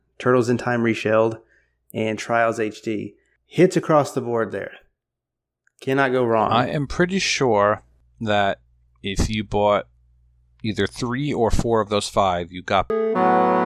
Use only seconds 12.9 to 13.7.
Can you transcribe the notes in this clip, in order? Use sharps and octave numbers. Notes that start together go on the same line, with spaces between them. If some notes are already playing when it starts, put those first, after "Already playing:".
Already playing: A3 G#4
A2 F#3 B3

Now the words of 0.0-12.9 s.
Turtles in Time Reshelled, and Trials HD. Hits across the board there. Cannot go wrong. I am pretty sure that if you bought either three or four of those five, you got